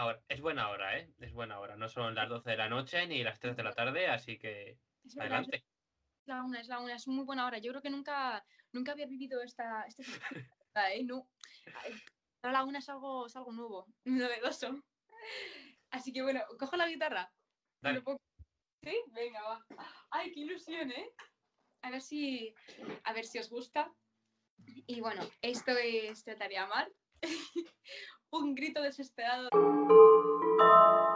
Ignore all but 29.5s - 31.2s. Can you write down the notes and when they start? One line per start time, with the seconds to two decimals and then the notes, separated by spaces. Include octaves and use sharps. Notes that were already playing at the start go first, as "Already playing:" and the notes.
29.52 D4 G#4 G#5
29.89 A4 C6
30.42 F4
30.58 D#5 E5 G#5 C6 D#6 E6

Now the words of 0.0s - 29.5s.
hora, es buena hora, ¿eh? Es buena hora, no son las 12 de la noche ni las 3 de la tarde, así que Es adelante. es la una, es la una, es muy buena hora. Yo creo que nunca, nunca había vivido esta, este ¿eh? No, la una es algo, es algo nuevo, novedoso. Así que bueno, cojo la guitarra. Dale. ¿Lo puedo- ¿Sí? Venga, va. Ay, qué ilusión, ¿eh? A ver si, a ver si os gusta. Y bueno, esto es Trataré a Amar. Un grito desesperado